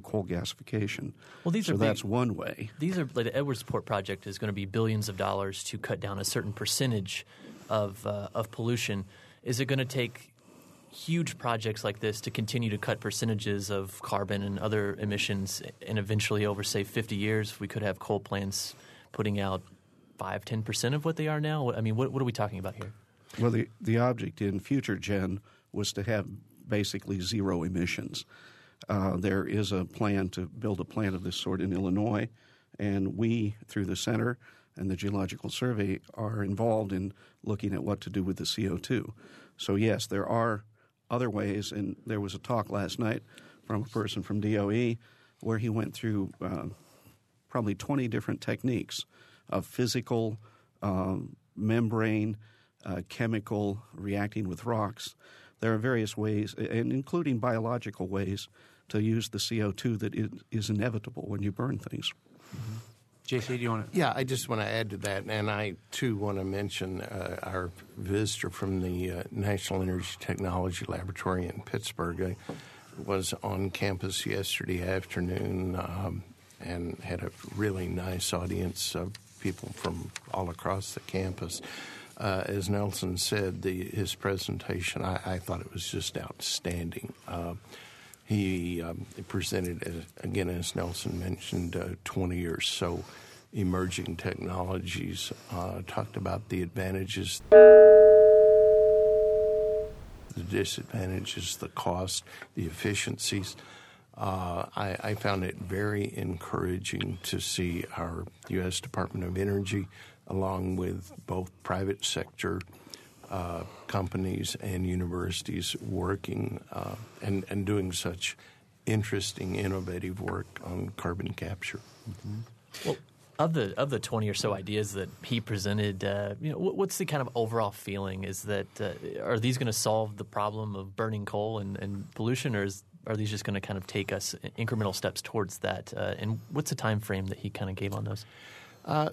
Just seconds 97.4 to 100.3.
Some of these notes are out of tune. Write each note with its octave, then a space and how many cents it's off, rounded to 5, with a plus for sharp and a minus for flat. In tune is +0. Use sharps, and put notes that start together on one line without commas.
A4 -30 D#5 +0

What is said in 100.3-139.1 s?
the disadvantages, the cost, the efficiencies. Uh, I, I, found it very encouraging to see our U.S. Department of Energy, along with both private sector uh, companies and universities working uh, and, and doing such interesting, innovative work on carbon capture. Mm-hmm. Well, of the of the twenty or so ideas that he presented, uh, you know, what's the kind of overall feeling? Is that uh, are these going to solve the problem of burning coal and, and pollution, or is, are these just going to kind of take us incremental steps towards that? Uh, and what's the time frame that he kind of gave on those? Uh,